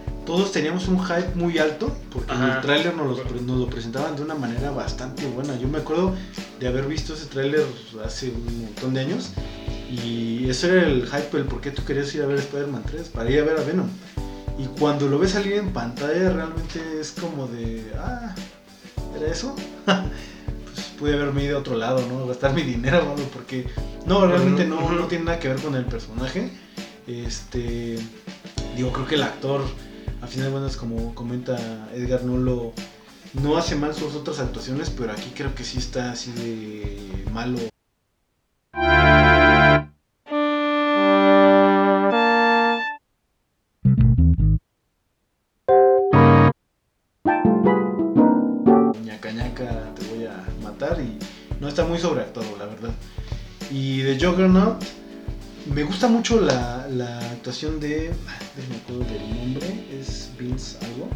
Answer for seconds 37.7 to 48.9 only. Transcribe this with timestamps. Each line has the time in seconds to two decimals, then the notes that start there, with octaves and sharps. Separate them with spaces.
38.76 D2 E4 F4 G5
40.30 D4
40.96 G3
42.12 A#3 A5
43.85 C3 G3
43.98 G#1 E2 B2 A3
44.17 D#2 E3 C4
44.38 G#1 C3 D#3
45.69 G4 C5 F#5
46.13 G2 C#3 A#3 C#4 D#4 B5
47.25 D#4 F4 G5 A5
47.45 G3 A3 F4
47.64 G3 F4 F#4 G#4 B4 B5
47.99 E4
48.16 A#3 C4 D4 D#4 A#4 B4
48.66 A#3 C#4 F#4 G4 A4